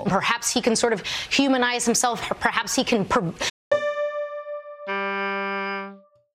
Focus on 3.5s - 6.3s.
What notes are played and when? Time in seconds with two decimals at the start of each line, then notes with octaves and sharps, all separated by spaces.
3.72 D5
4.88 G3